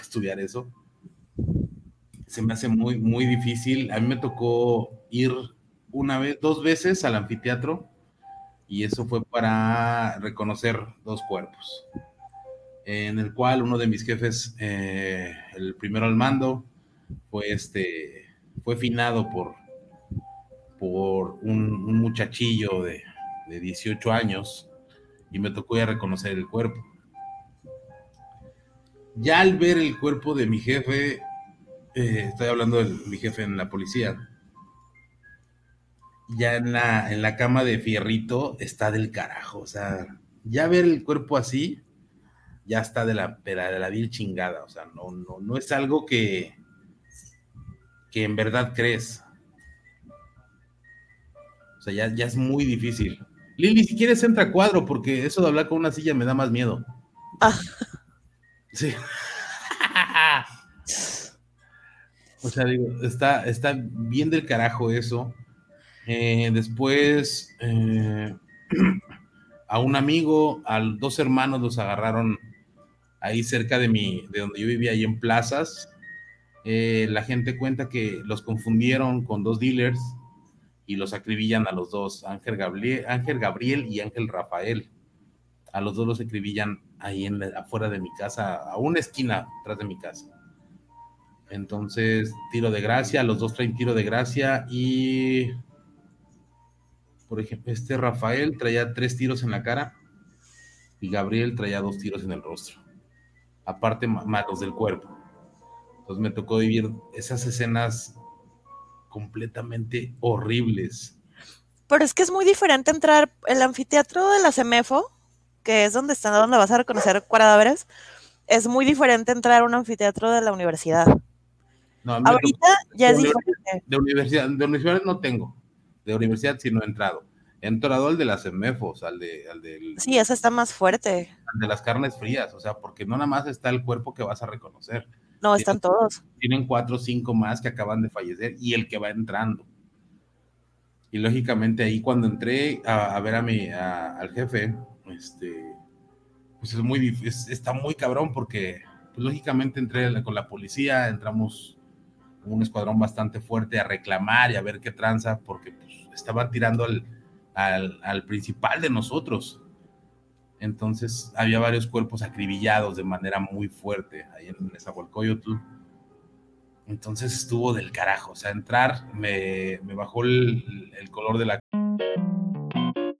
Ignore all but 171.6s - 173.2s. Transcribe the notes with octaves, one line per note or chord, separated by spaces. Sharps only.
G#3
F#4 A#4 C#5 D#5
F3 G3
D2
B2 F3 B3 F5 F#5 C6
D4 F4 C#5